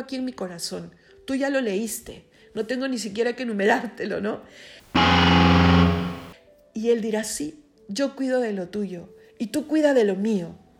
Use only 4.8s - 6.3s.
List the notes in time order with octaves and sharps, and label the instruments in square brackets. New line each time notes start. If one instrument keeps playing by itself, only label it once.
[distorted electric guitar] F2 G#4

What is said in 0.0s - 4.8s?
aquí en mi corazón. Tú ya lo leíste, no tengo ni siquiera que enumerártelo, ¿no?